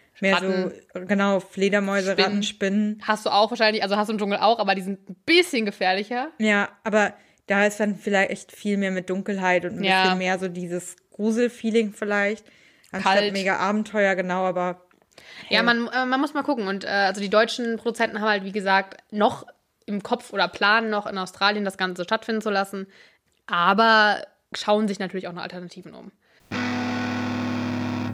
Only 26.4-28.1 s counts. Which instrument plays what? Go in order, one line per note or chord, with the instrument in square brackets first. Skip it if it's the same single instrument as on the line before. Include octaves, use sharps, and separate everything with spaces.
[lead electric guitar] G#2 B3